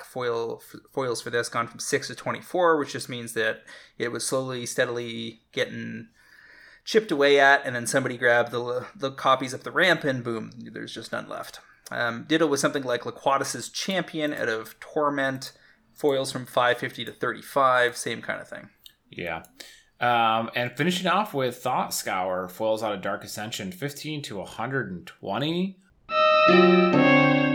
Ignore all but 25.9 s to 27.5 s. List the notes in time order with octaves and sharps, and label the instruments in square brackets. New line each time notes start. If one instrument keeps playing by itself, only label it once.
[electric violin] D#5 E6
[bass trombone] F#3 [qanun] F4 D5 G5
[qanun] D3 [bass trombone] C4 [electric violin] C5 C#5